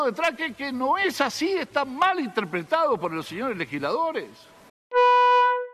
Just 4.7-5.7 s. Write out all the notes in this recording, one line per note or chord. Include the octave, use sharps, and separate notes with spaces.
B4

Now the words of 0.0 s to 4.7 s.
de traque que no es así, está mal interpretado por los señores legisladores.